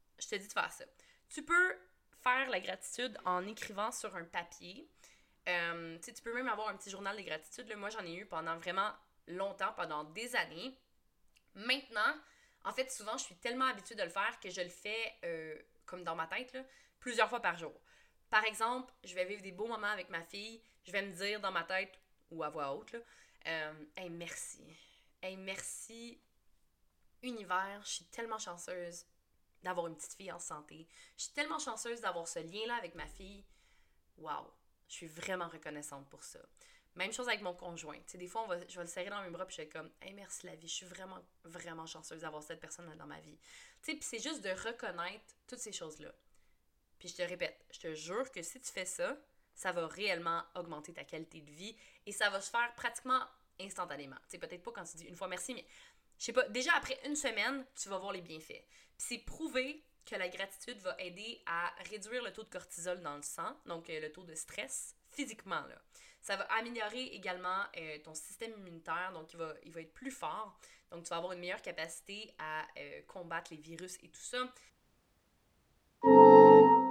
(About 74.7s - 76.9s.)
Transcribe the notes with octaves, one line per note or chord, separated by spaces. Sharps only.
G1 C4 A4 A#5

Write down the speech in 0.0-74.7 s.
je te dis de faire ça. Tu peux faire la gratitude en écrivant sur un papier. Euh, tu peux même avoir un petit journal de gratitude. Moi, j'en ai eu pendant vraiment longtemps, pendant des années. Maintenant, en fait, souvent, je suis tellement habituée de le faire que je le fais euh, comme dans ma tête, plusieurs fois par jour. Par exemple, je vais vivre des beaux moments avec ma fille, je vais me dire dans ma tête ou à voix haute, là, euh, hey, merci. Hey, merci, univers, je suis tellement chanceuse d'avoir une petite fille en santé. Je suis tellement chanceuse d'avoir ce lien-là avec ma fille. Waouh, je suis vraiment reconnaissante pour ça. Même chose avec mon conjoint. Des fois, je vais le serrer dans mes bras puis je vais comme, hey, merci la vie, je suis vraiment, vraiment chanceuse d'avoir cette personne dans ma vie. C'est juste de reconnaître toutes ces choses-là. Puis je te répète, je te jure que si tu fais ça, ça va réellement augmenter ta qualité de vie et ça va se faire pratiquement instantanément. Tu sais, peut-être pas quand tu dis une fois merci, mais je sais pas, déjà après une semaine, tu vas voir les bienfaits. Puis c'est prouvé que la gratitude va aider à réduire le taux de cortisol dans le sang, donc euh, le taux de stress physiquement. Là. Ça va améliorer également euh, ton système immunitaire, donc il va, il va être plus fort. Donc tu vas avoir une meilleure capacité à euh, combattre les virus et tout ça.